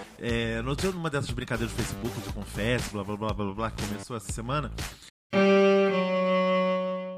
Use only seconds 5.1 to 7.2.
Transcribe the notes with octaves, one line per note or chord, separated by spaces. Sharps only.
G3
F#3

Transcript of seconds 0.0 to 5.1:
É, no dia, numa dessas brincadeiras do Facebook de confesso, blá blá blá blá, blá que começou essa semana.